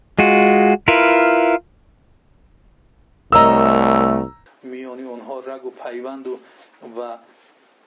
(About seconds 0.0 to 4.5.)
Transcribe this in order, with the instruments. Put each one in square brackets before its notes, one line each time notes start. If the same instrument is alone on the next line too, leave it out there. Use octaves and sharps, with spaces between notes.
[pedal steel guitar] G#3 F4 F#4
E4 F4 A#4 B4
[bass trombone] C2 [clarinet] A3 [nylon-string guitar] A#4 C#5 D#5 [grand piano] A#5 E6